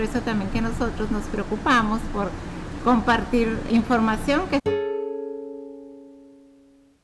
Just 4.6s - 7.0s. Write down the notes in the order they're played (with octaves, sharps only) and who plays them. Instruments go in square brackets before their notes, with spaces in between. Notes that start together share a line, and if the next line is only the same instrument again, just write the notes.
[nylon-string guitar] C#4 G#4 A4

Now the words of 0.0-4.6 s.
eso también que nosotros nos preocupamos por compartir información que